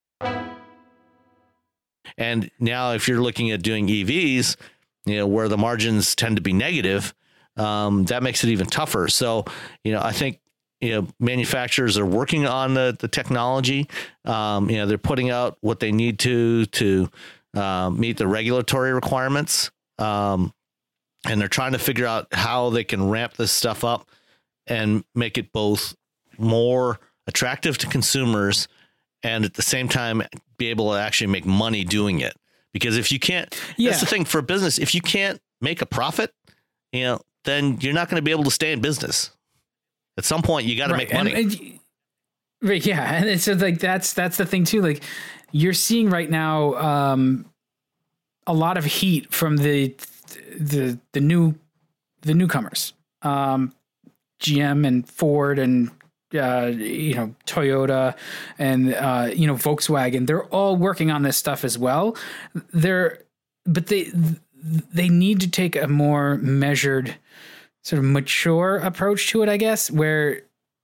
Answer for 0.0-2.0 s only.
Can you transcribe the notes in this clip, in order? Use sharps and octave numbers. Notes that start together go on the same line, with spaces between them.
F2 G#2 B3 E4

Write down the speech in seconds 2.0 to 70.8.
And now, if you're looking at doing EVs, you know, where the margins tend to be negative, um, that makes it even tougher. So, you know, I think you know manufacturers are working on the the technology. Um, you know, they're putting out what they need to to uh, meet the regulatory requirements, um, and they're trying to figure out how they can ramp this stuff up and make it both more attractive to consumers and at the same time be able to actually make money doing it. Because if you can't, yeah. that's the thing for a business. If you can't make a profit, you know, then you're not going to be able to stay in business. At some point, you got to right. make money. And, and, right? Yeah, and it's like that's that's the thing too. Like you're seeing right now, um, a lot of heat from the the the new the newcomers. Um, GM and Ford and uh, you know Toyota and uh, you know Volkswagen. They're all working on this stuff as well. They're but they they need to take a more measured, sort of mature approach to it. I guess where